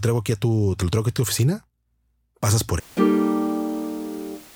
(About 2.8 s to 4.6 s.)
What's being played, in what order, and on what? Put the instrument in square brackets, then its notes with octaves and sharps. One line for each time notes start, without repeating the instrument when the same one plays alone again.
[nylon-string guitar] G3 A#3 D#4 G4 A4